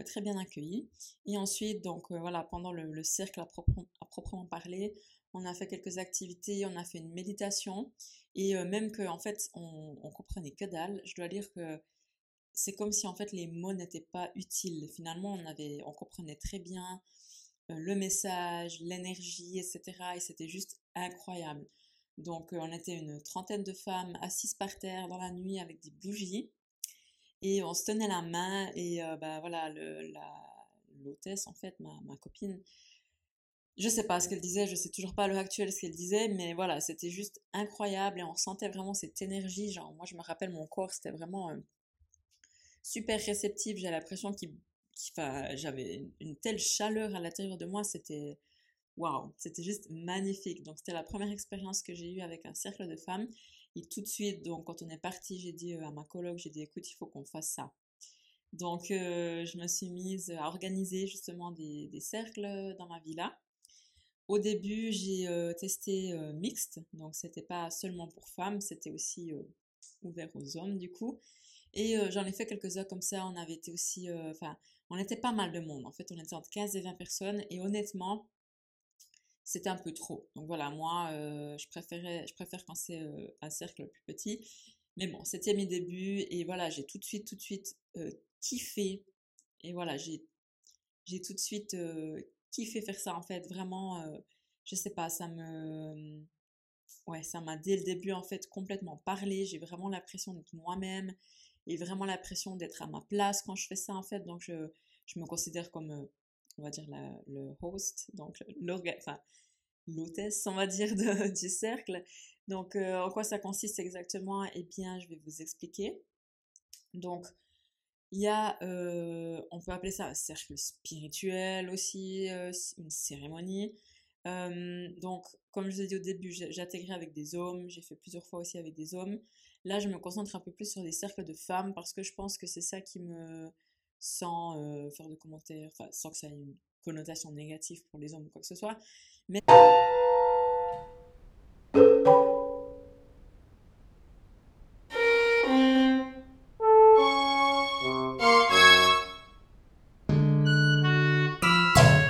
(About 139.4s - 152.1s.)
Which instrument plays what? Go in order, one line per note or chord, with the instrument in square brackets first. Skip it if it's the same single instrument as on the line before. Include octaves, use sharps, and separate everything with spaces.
[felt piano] B4 F5 A5 A#5
[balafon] C#4 G#4 A4 B4 C5
B4 C#5 G5 B5
[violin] A#4
C4
[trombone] A4
[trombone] C#4 [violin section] C#6
[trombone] C3
[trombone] A#3 [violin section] F5 C6 C#7
[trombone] F#2 [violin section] C#6 E6 G#6
[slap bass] D3 G#3
[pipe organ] F#6
F#4
[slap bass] F3 [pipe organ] B5 E6 F6 [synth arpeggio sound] D6
[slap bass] D1 F#2 D3 [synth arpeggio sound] B2 E5 C6 [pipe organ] C#5